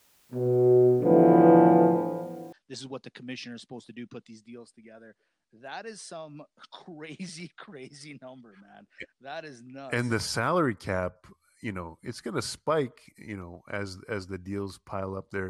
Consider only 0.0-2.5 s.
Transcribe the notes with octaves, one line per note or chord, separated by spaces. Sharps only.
B2
A2 D3 E3 F3 B3